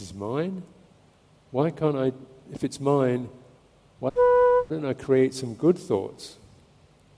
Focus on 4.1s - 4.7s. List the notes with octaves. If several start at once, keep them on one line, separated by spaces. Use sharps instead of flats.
B4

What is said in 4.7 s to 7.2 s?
don't I create some good thoughts